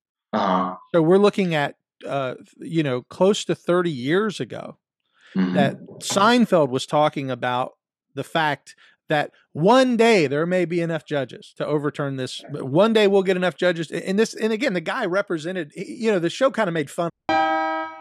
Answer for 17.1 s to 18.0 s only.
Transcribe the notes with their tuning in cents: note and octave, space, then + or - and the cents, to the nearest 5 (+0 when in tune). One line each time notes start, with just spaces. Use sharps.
D#4 +45 G5 +0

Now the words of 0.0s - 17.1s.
Uh-huh. So we're looking at uh, you know close to 30 years ago mm-hmm. that Seinfeld was talking about the fact that one day there may be enough judges to overturn this. One day we'll get enough judges. And this, and again, the guy represented, you know, the show kind of made fun